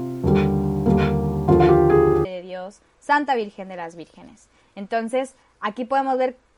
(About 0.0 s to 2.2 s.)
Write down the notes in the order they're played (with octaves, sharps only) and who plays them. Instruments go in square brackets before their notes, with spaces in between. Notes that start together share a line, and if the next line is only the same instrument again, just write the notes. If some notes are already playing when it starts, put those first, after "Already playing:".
Already playing: [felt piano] C3 F4
D#2 D3 G3
D#2 D3 G3 A#3
D#2 D3 F3 F4
F4
G4
G#4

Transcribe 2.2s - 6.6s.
de Dios, Santa Virgen de las Vírgenes. Entonces, aquí podemos ver